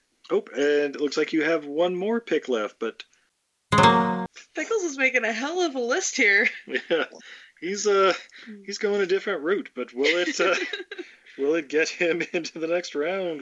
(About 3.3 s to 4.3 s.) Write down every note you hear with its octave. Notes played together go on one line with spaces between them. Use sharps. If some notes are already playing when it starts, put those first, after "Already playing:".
G#3
F#3
A#3